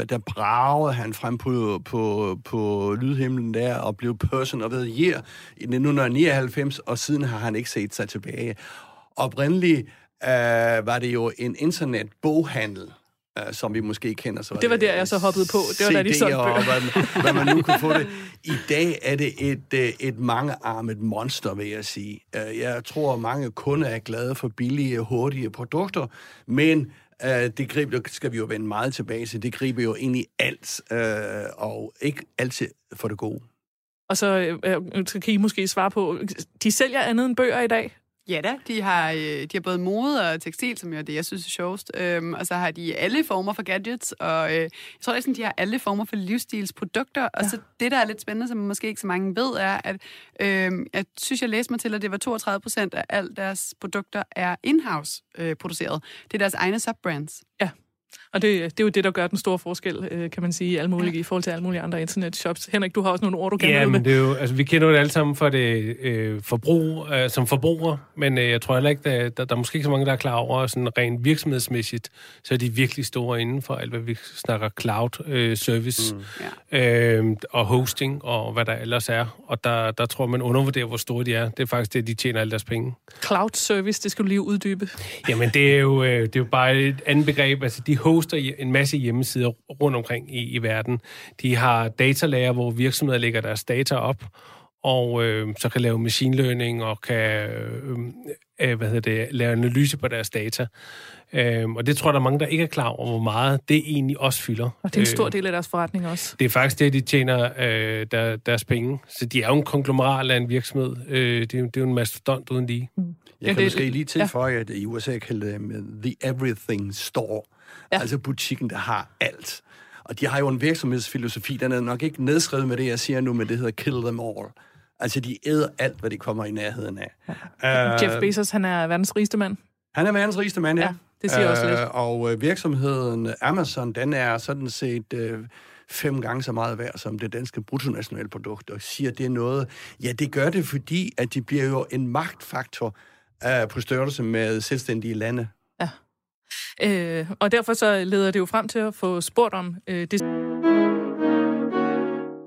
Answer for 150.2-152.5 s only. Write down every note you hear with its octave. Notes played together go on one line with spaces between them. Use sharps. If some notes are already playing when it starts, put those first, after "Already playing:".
Already playing: E3 B3
D#3 G#3 C#4 E4
D#3 A#3 C#4 D#4
D#3 A#3 C#4 F#4